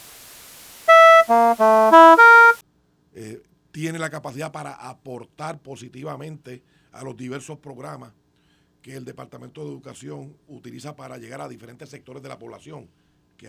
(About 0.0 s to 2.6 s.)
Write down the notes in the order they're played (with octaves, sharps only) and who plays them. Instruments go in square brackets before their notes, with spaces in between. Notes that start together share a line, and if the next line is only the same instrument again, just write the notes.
[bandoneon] E5
A#3
A3
E4
A#4